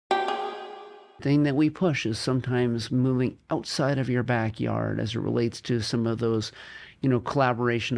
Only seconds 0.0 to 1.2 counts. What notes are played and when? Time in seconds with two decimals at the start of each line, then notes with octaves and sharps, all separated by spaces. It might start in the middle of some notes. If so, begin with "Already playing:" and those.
0.11 G4
0.28 G#4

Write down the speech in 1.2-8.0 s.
thing that we push is sometimes moving outside of your backyard as it relates to some of those, you know, collaboration